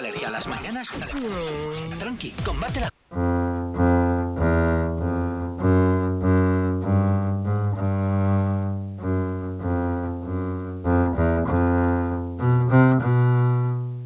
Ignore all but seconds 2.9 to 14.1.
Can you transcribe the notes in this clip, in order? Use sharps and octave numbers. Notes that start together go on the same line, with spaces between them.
F2
F2
E2
F2
F#2
F#2
G2
G#2
G2
F#2
F2
F#2
F2
E2
F2
B2
C3
B2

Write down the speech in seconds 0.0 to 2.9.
alergia a las mañanas, tranqui, combátela